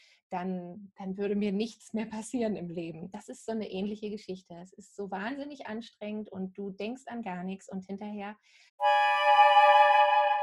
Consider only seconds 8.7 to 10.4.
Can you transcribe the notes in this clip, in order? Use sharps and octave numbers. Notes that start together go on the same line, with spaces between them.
D5 G#5 B5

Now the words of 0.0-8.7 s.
dann, dann würde mir nichts mehr passieren im Leben. Das ist so eine ähnliche Geschichte. Es ist so wahnsinnig anstrengend und du denkst an gar nichts und hinterher,